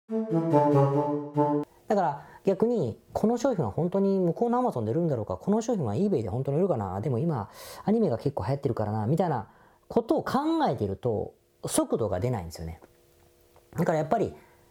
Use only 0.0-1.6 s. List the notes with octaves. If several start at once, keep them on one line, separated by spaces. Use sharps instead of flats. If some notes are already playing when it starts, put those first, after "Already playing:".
A3
E3
D3
C#3
D3
D3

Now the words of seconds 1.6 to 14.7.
だから逆にこの商品は本当に向こうの Amazon で売るんだろうかこの商品は eBay で本当に売るかなでも今 アニメが結構流行ってるからなみたいなことを考えていると速度が出ないんですよね。だからやっぱり